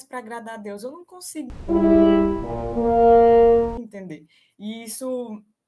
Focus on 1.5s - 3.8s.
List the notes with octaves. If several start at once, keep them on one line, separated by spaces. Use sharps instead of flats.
G3 G#3 E4
A#2
A#3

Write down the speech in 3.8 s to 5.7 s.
entender. E isso,